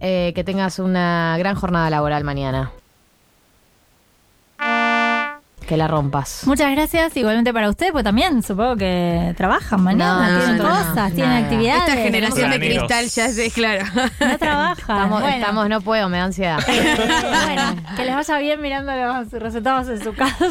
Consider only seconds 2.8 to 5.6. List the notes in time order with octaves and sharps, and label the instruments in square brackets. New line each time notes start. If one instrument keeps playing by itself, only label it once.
[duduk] A#3 [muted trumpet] D4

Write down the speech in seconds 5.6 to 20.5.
Que la rompas. Muchas gracias, igualmente para ustedes, pues también supongo que trabajan mañana, No, tienen no, cosas, tienen nada. actividades. Esta generación de cristal ya es claro. No trabajan. Estamos, bueno. estamos, no puedo, me da ansiedad. que les vaya bien mirando los resultados en su casa.